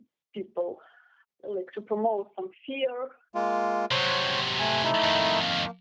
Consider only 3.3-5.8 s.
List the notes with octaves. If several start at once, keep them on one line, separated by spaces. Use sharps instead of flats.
G#3 A#3 F4
C3 F#3 C5 C#5
A3 G#5
A3 D#4 E4
F2 D#3
A#3